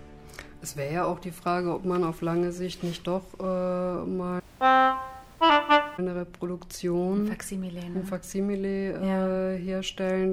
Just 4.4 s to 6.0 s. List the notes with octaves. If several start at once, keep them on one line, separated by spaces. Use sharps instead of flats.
C4
E4
D4
D4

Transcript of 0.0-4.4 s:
Es wäre ja auch die Frage, ob man auf lange Sicht nicht doch äh, mal